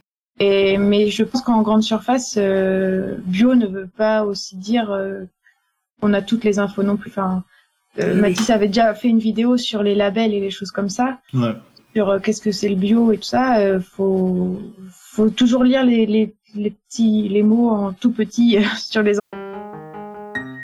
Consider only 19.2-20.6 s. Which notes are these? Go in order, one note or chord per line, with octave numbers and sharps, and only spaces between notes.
G3
G#3
D#3
G#3
G#3
C3 A#6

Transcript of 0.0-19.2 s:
Et mais je pense qu'en grande surface, euh, bio ne veut pas aussi dire euh, qu'on a toutes les infos non plus. Enfin, euh. Mathis avait déjà fait une vidéo sur les labels et les choses comme ça Ouais. Sur euh, qu'est-ce que c'est le bio et tout ça, euh, faut faut toujours lire les, les les petits les mots en tout petit euh, sur les